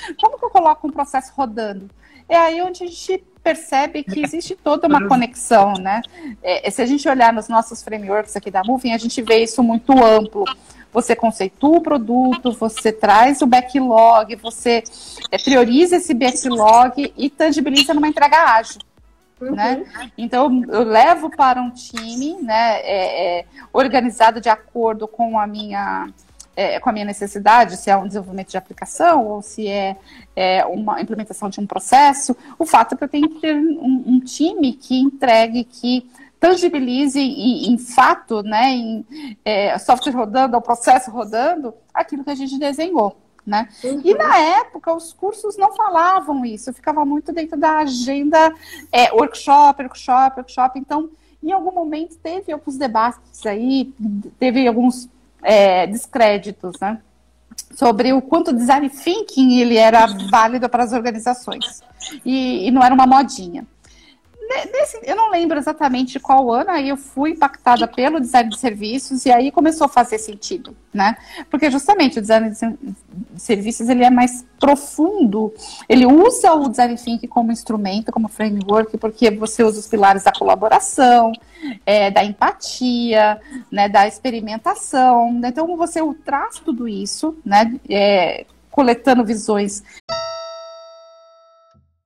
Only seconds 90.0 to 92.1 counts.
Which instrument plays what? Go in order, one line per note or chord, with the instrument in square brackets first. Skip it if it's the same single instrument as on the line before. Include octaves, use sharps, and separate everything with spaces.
[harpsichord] E5 A#5